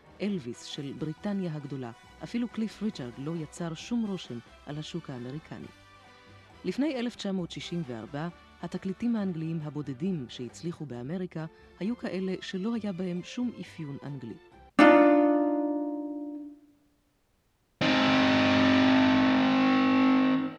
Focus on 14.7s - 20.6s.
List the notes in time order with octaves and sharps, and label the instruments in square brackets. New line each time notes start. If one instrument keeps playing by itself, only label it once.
[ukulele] D4 D#4 F4
[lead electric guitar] C4 D#4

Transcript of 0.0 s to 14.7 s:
אלוויס של בריטניה הגדולה. אפילו קליף ריצ'רד לא יצר שום רושם על השוק האמריקני. לפני 1964, התקליטים האנגליים הבודדים שהצליחו באמריקה היו כאלה שלא היה בהם שום אפיון אנגלי.